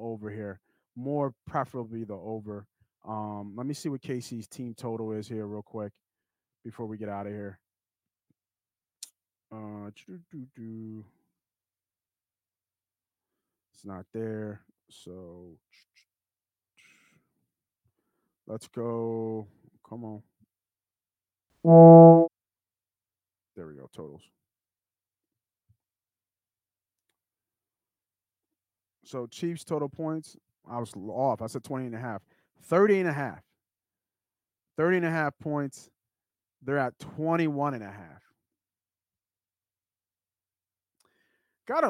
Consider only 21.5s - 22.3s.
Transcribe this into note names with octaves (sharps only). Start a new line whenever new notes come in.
E3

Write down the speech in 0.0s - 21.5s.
over here. More preferably the over. Um, let me see what KC's team total is here real quick before we get out of here. Uh, it's not there. So let's go. Come on.